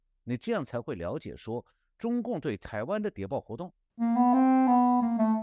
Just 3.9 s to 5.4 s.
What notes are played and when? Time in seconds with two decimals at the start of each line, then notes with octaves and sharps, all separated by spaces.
4.00 A#3
4.16 B3
4.34 C4
4.67 B3
5.02 A#3
5.18 A3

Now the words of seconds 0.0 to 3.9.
你这样才会了解说，中共对台湾的谍报活动